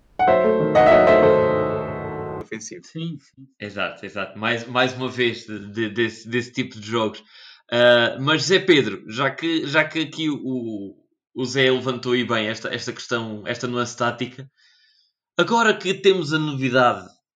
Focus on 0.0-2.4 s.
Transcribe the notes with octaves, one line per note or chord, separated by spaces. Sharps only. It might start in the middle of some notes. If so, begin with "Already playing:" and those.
F#5
F#3 C5 E5
A3
D#3
D#2 D#5 F#5
E5
F#3 D#5 F#5
A3 C5 E5
D#3 A4 C5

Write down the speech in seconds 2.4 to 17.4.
ofensiva. Sim, sim. Exato, exato. Mais, mais uma vez de- de- desse, desse tipo de jogos. Ah, mas Zé Pedro, já que, já que aqui o, o Zé levantou aí bem esta, esta questão, esta nuance tática, agora que temos a novidade